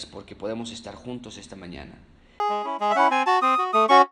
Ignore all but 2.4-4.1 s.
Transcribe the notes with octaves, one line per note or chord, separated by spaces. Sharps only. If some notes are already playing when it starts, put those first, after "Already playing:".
Already playing: G#4
G#3
C#4 E4
G#3 G#4
E5
C#4 E4 F#5
C4 G#5
F#4 A5
C4 D#6
F#4
A3 D#6
C#4 F#4 C#6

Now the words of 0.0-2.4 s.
porque podemos estar juntos esta mañana.